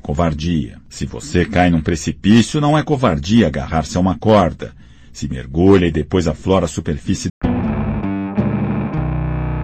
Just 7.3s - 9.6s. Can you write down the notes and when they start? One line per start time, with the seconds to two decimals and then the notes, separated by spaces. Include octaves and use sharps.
7.43 D#1 F#2 A#2 B3
7.63 G#1 D2 A3
8.03 G2
8.37 D2 A#2 G3 G#3
8.94 B1 D#3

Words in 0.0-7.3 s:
covardia. Se você cai num precipício, não é covardia agarrar-se a uma corda. Se mergulha e depois aflora a superfície